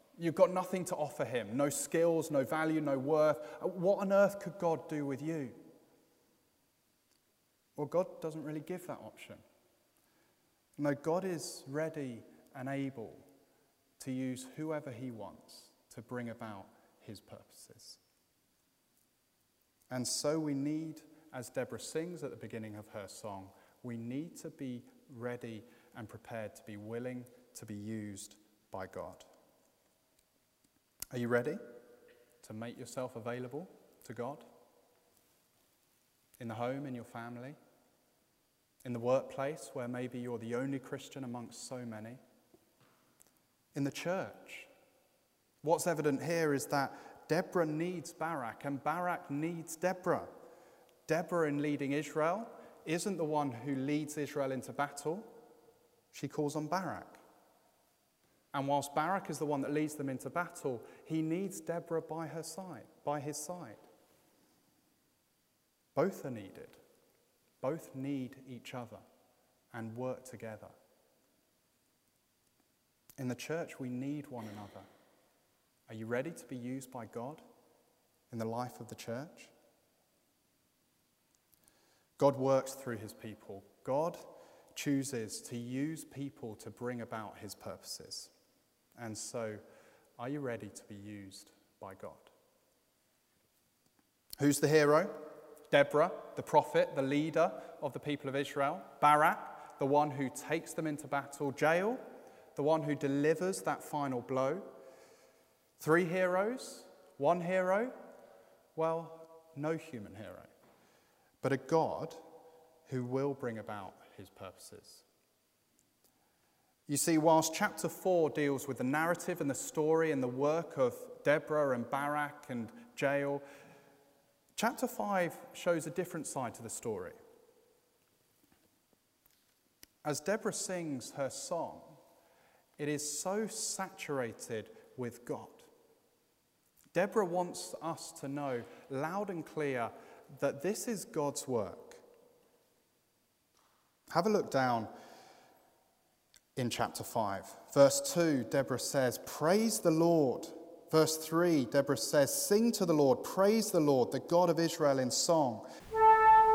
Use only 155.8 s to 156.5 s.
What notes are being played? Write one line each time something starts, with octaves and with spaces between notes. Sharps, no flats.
A4